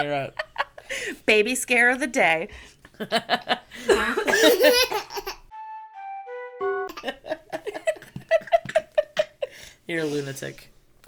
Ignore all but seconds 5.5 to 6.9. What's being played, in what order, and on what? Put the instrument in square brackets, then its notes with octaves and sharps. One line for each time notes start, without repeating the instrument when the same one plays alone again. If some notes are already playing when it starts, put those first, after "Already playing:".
[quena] A5
G5
B4
[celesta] G4 C#6 [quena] F#5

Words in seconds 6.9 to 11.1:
You're a lunatic.